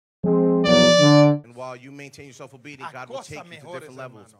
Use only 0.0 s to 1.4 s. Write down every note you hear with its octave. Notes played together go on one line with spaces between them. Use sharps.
F3 G#3 C4
B1 E2 F#3 D5
D3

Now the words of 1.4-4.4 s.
And while you maintain yourself obedient, A God will take you to different levels, hermano.